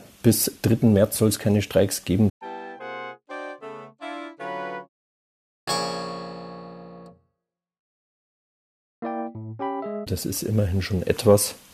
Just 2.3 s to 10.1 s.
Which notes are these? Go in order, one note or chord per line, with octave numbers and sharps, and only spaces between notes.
G3 B3 E4 G5 A5
C3 A#3 F4 G#4 C5 F#5
D4 F#4 C5 D5 D#5 G5
C#3 A3 B3
D4 E4 F4
D3 F#3 C#4 F4 B4
A#1 C#3 G#5 C#6 D6
A#3 E4 D5 G5
A2
C#4 G4 G5 B5
G#3 G#4 E5